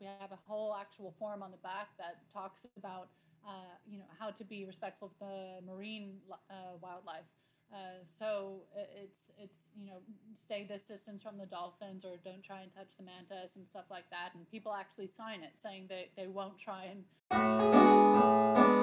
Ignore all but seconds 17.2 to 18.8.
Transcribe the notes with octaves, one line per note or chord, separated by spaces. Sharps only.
A2 F#4
G#4
G#3 B3 D4 F#4
G#4
A2
G#3 B3 D4